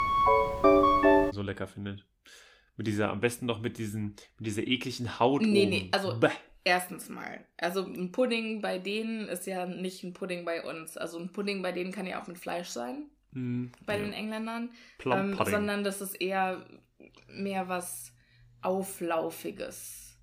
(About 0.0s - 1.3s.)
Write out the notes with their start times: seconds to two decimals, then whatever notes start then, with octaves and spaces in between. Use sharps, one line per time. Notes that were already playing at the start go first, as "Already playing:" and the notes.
Already playing: C#6
0.26 A4 C#5 F#5 B5
0.64 D4 G4 C#5 E5 D6
0.83 C#6
1.03 D4 G4 C#5 E5 A5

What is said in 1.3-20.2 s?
so lecker findet. Mit dieser, am besten noch mit diesen, mit dieser ekligen Haut. Nee, oben. nee, also- Bäh. Erstens mal. Also ein Pudding bei denen ist ja nicht ein Pudding bei uns. Also ein Pudding bei denen kann ja auch mit Fleisch sein, Hm, bei ja. den Engländern. Ähm, sondern das ist eher mehr was Auflaufiges.